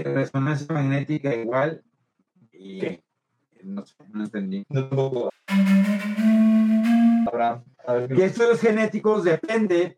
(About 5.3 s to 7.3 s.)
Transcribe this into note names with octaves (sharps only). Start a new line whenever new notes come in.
G3
G3
G#3
G#3
A3
A#3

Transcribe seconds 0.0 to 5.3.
resonancia magnética igual. Y ¿Qué? no sé, no entendí. No tampoco